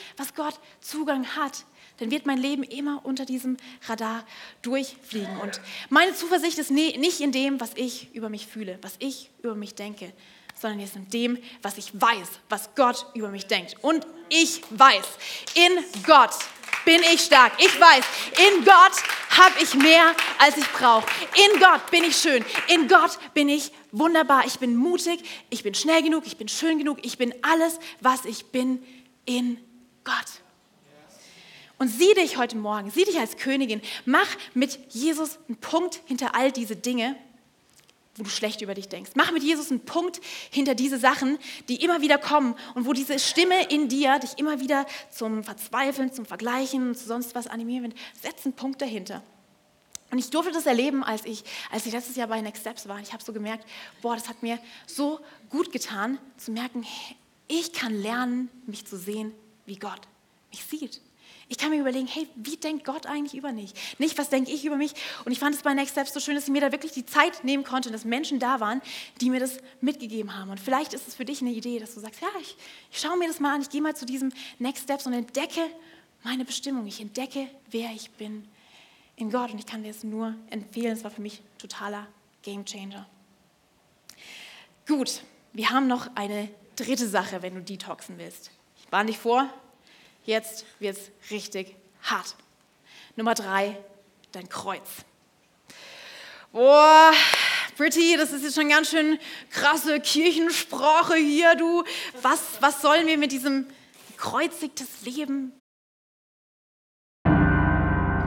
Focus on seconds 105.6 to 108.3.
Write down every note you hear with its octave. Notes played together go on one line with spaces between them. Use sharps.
F#1 C2 D#3 D4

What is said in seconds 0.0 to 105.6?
was Gott Zugang hat, dann wird mein Leben immer unter diesem Radar durchfliegen. Und meine Zuversicht ist nicht in dem, was ich über mich fühle, was ich über mich denke, sondern ist in dem, was ich weiß, was Gott über mich denkt. Und ich weiß, in Gott bin ich stark. Ich weiß, in Gott habe ich mehr, als ich brauche. In Gott bin ich schön. In Gott bin ich wunderbar. Ich bin mutig. Ich bin schnell genug. Ich bin schön genug. Ich bin alles, was ich bin in Gott. Und sieh dich heute Morgen, sieh dich als Königin. Mach mit Jesus einen Punkt hinter all diese Dinge wo du schlecht über dich denkst. Mach mit Jesus einen Punkt hinter diese Sachen, die immer wieder kommen und wo diese Stimme in dir dich immer wieder zum Verzweifeln, zum Vergleichen zu sonst was animieren wird. Setz einen Punkt dahinter. Und ich durfte das erleben, als ich, als ich letztes Jahr bei Next Steps war. Ich habe so gemerkt, boah, das hat mir so gut getan, zu merken, ich kann lernen, mich zu sehen, wie Gott mich sieht. Ich kann mir überlegen, hey, wie denkt Gott eigentlich über mich? Nicht, was denke ich über mich? Und ich fand es bei Next Steps so schön, dass ich mir da wirklich die Zeit nehmen konnte dass Menschen da waren, die mir das mitgegeben haben. Und vielleicht ist es für dich eine Idee, dass du sagst, ja, ich, ich schaue mir das mal an, ich gehe mal zu diesem Next Steps und entdecke meine Bestimmung. Ich entdecke, wer ich bin in Gott. Und ich kann dir es nur empfehlen. Es war für mich totaler Game Changer. Gut, wir haben noch eine dritte Sache, wenn du detoxen willst. Ich warne dich vor, Jetzt wird es richtig hart. Nummer drei, dein Kreuz. Boah, Pretty, das ist jetzt schon ganz schön krasse Kirchensprache hier, du. Was, was sollen wir mit diesem gekreuzigtes Leben?